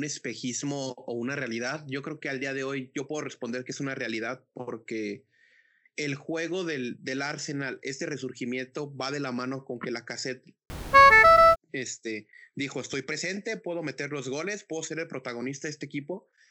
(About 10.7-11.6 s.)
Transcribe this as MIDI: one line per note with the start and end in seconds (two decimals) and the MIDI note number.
10.94 11.08 73
11.11 11.23 69
11.24 11.35 76
11.37 11.51 76